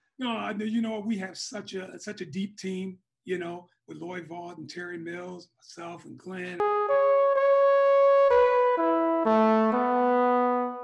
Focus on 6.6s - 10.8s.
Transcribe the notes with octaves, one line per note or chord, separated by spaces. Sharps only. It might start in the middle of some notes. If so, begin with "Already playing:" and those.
Already playing: G#4
C#5
C#5
B4
E4
A3
B3